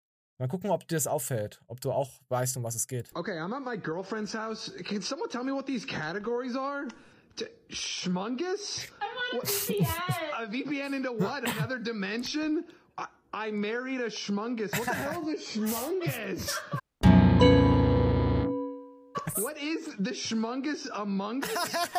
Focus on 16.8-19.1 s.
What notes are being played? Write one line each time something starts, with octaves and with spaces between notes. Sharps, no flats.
C#2 F#2 B2 F3 B3
C#4 B4 B5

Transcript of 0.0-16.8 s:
Mal gucken, ob dir das auffällt. Ob du auch weißt, um was es geht. Okay, I'm at my girlfriend's house. Can someone tell me what these categories are? Schmungus? I'm on VPN. A VPN into what? Another dimension? I, I married a schmungus. What the hell is a schmungus?